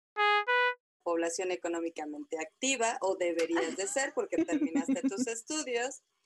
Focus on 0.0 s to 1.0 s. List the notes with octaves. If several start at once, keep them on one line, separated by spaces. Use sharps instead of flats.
G#4
B4